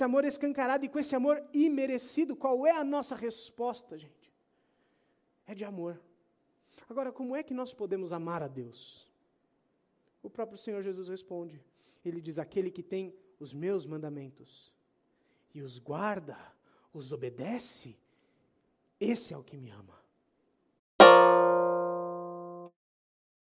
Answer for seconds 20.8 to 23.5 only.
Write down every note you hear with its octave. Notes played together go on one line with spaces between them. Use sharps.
F3 A#4 C#5 D5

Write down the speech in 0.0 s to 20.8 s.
amor escancarado e com esse amor imerecido, qual é a nossa resposta, gente? É de amor. Agora, como é que nós podemos amar a Deus? O próprio Senhor Jesus responde. Ele diz: Aquele que tem os meus mandamentos e os guarda, os obedece, esse é o que me ama.